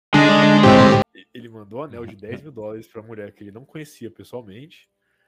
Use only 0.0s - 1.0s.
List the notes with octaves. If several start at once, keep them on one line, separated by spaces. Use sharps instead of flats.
D3 G#3 D4 D#5
A2 C4 G4